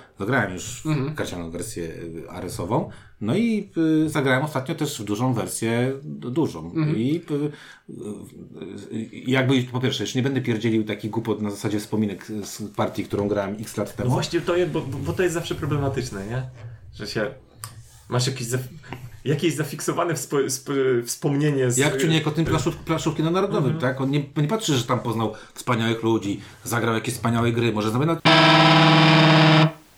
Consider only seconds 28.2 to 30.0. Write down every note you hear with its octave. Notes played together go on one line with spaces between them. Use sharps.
D#3 E4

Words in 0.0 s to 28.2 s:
Zagrałem już w karcianą wersję y, Aresową. No i y, zagrałem ostatnio też w dużą wersję dużą. I y, y, y, jakby po pierwsze, jeszcze nie będę pierdzielił takich głupot na zasadzie wspominek z partii, którą grałem x lat temu. Właśnie to jest, bo, bo to jest zawsze problematyczne, nie? Że się... Masz jakieś, zaf... jakieś zafiksowane wspo... sp... wspomnienie z... Jak czujnik o tym plaszów, plaszówki na Narodowym, tak? On nie, nie patrzy, że tam poznał wspaniałych ludzi, zagrał jakieś wspaniałe gry, może nawet